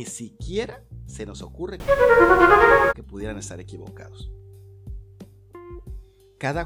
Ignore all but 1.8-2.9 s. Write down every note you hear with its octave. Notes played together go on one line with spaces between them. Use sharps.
C#5
B4
A#4
F4
F#4
F4
G#4
A#4
C#5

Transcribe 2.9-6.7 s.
que pudieran estar equivocados. Cada